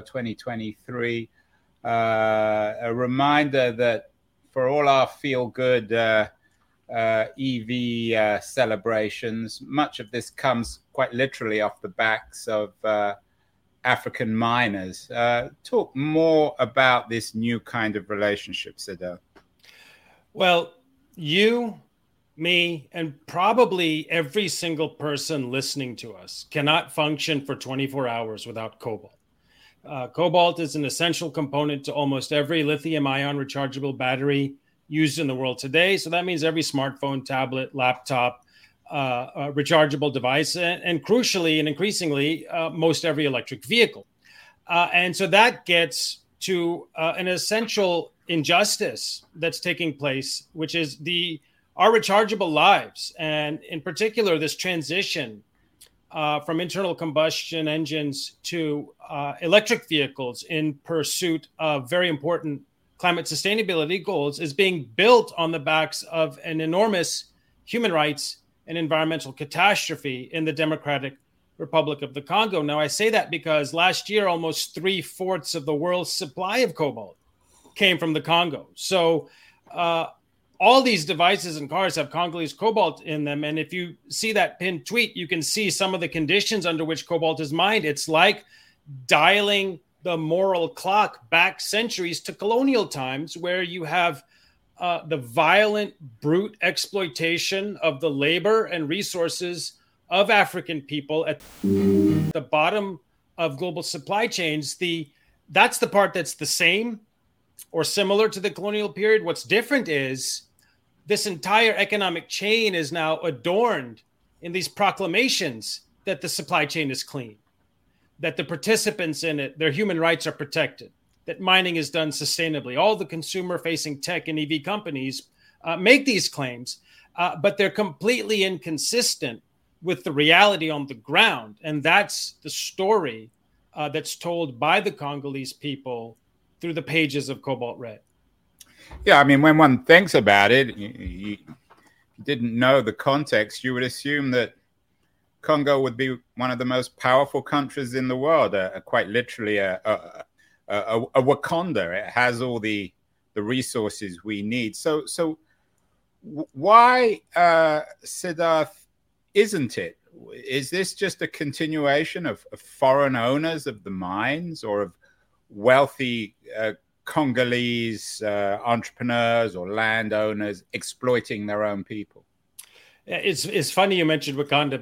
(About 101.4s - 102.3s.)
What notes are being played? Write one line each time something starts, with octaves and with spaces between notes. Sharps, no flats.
G2
G2
D#4
D#3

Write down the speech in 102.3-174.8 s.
the bottom of global supply chains. The that's the part that's the same or similar to the colonial period. What's different is this entire economic chain is now adorned in these proclamations that the supply chain is clean, that the participants in it, their human rights are protected, that mining is done sustainably. All the consumer facing tech and EV companies uh, make these claims, uh, but they're completely inconsistent with the reality on the ground. And that's the story uh, that's told by the Congolese people through the pages of Cobalt Red. Yeah, I mean, when one thinks about it, you, didn't know the context, you would assume that Congo would be one of the most powerful countries in the world, uh, quite literally a, a, a, a, Wakanda. It has all the the resources we need. So, so why, uh, Siddharth, isn't it? Is this just a continuation of, of foreign owners of the mines or of wealthy uh, Congolese uh, entrepreneurs or landowners exploiting their own people. It's it's funny you mentioned Wakanda